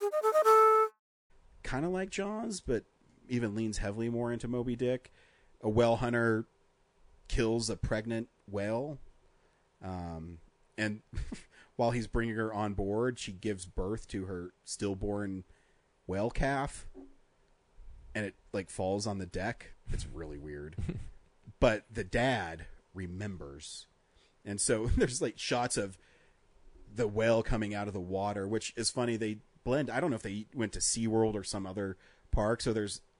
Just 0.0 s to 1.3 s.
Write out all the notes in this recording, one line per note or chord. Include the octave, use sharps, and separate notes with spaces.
G#4
D#5
A4
D#5
A4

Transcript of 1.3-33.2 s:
kind of like Jaws, but even leans heavily more into Moby Dick. A whale hunter kills a pregnant whale, um, and while he's bringing her on board, she gives birth to her stillborn whale calf, and it like falls on the deck. It's really weird. but the dad remembers, and so there's like shots of the whale coming out of the water, which is funny. They blend. I don't know if they went to SeaWorld or some other park. So there's